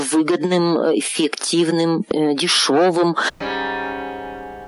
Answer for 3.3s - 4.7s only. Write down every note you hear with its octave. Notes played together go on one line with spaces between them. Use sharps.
G#2 G3 C#4